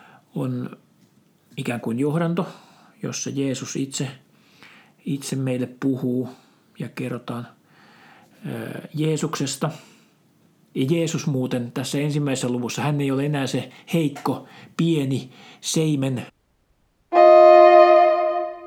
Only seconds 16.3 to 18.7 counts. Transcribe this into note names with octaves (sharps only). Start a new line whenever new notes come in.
F4 D#5